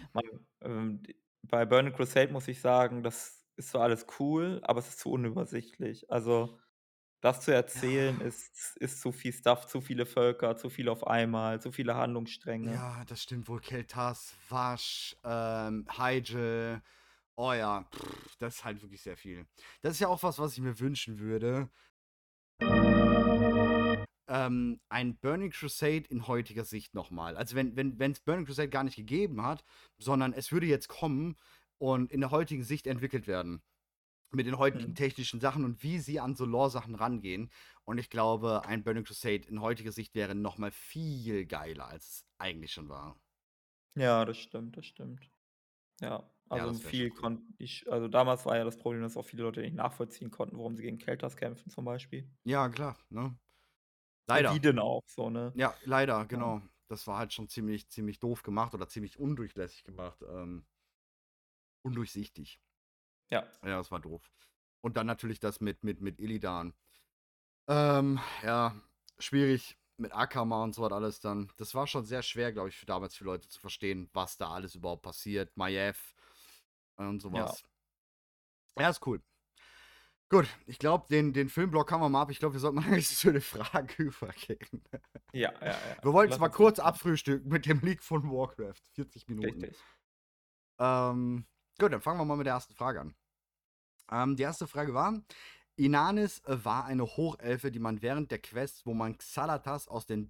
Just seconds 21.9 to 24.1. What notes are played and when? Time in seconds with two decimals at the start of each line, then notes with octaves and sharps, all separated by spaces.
22.61 A1 G3 A#3 D#5
23.30 G#2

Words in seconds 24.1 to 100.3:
Ähm, ein Burning Crusade in heutiger Sicht nochmal. Also wenn es wenn, Burning Crusade gar nicht gegeben hat, sondern es würde jetzt kommen und in der heutigen Sicht entwickelt werden. mit den heutigen Mhm. technischen Sachen und wie sie an so Lore-Sachen rangehen. Und ich glaube, ein Burning Crusade in heutiger Sicht wäre noch mal viel geiler, als es eigentlich schon war. Ja, das stimmt, das stimmt. Ja, also wär viel cool. konnten ich also damals war ja das Problem, dass auch viele Leute nicht nachvollziehen konnten, warum sie gegen Keltas kämpfen zum Beispiel. Ja, klar, ne? Ja, Leider. wie denn auch so, ne? Ja, leider, Ja. genau. Das war halt schon ziemlich ziemlich doof gemacht oder ziemlich undurchlässig gemacht, ähm undurchsichtig. Ja. Ja, das war doof. Und dann natürlich das mit mit mit Illidan. Ähm, ja, schwierig mit Akama und so was alles dann. Das war schon sehr schwer, glaube ich, für damals für Leute zu verstehen, was da alles überhaupt passiert. Maiev und so Ja. was. Ja, ist cool. Gut, ich glaube, den den Filmblock haben wir mal ab. Ich glaube, wir sollten mal eigentlich zu den Fragen übergehen. Ja, ja, ja. Wir wollten es Lass mal uns kurz machen. abfrühstücken mit dem Leak von Warcraft. 40 Minuten. Richtig. Ähm, gut, dann fangen wir mal mit der ersten Frage an. Ähm, die erste Frage war: Inanis äh, war eine Hochelfe, die man während der Quest, wo man Xalatas aus dem